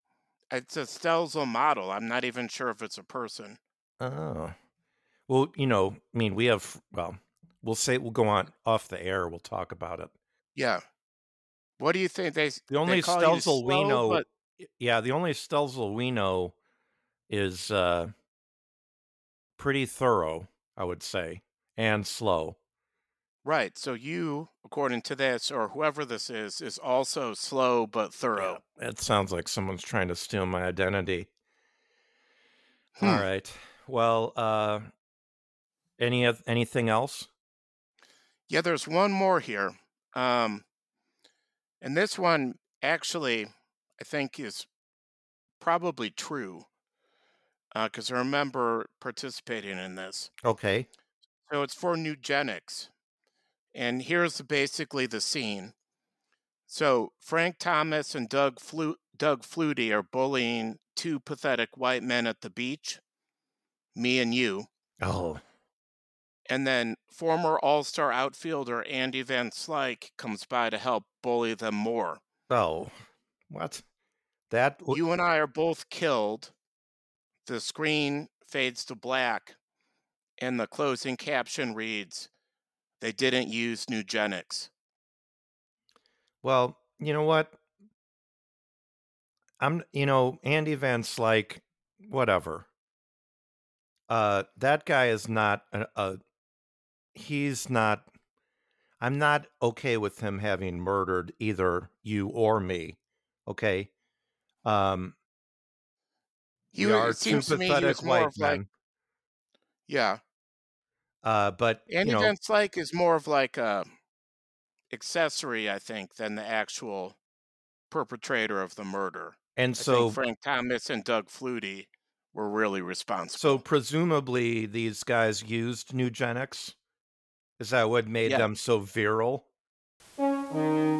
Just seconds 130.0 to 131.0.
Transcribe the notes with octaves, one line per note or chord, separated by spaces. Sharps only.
C#4
D#3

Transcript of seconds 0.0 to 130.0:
It's a Stelzel model. I'm not even sure if it's a person. Oh. Well, you know, I mean, we have, well, we'll say, we'll go on off the air. We'll talk about it. Yeah. What do you think they? The only they call you Stelzel we know, but- yeah, the only Stelzel we know is uh, pretty thorough, I would say, and slow. right. So you, according to this, or whoever this is, is also slow but thorough. Yeah, it sounds like someone's trying to steal my identity. Hmm. All right. Well, uh, any anything else? Yeah, there's one more here. Um, and this one actually, I think, is probably true uh, because I remember participating in this. Okay. So it's for Nugenics. And here's basically the scene. So Frank Thomas and Doug, Flu- Doug Flutie are bullying two pathetic white men at the beach, me and you. Oh, And then former All Star outfielder Andy Van Slyke comes by to help bully them more. oh, what? That w- You and I are both killed. The screen fades to black, and the closing caption reads, They didn't use Nugenics. Well, you know what? I'm, you know, Andy Van Slyke, whatever. Uh, that guy is not a, a. He's not. I'm not okay with him having murdered either you or me. Okay. Um, we are it seems to me he was more white of like men. yeah. Uh, but Andy you know, Van Slyke is more of like a accessory, I think, than the actual perpetrator of the murder. and I so Frank Thomas and Doug Flutie were really responsible. so presumably these guys used Nugenics. Is that what made Yeah. them so virile?